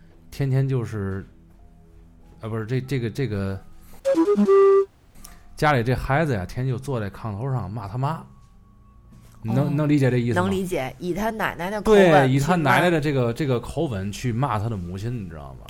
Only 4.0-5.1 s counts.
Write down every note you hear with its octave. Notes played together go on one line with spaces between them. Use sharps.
C#5
E4
G#4
G#3
G4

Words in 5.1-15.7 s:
家里这孩子呀，天天就坐在炕头上骂他妈，你能、哦能理解这意思吗？能理解，以他奶奶的口吻对，吻以他奶奶的这个这个口吻去骂他的母亲，你知道吗？